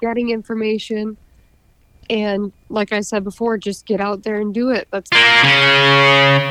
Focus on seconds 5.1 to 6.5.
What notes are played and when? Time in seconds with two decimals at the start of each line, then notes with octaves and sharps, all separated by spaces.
5.12 A#3 F4
5.43 C#3 C#4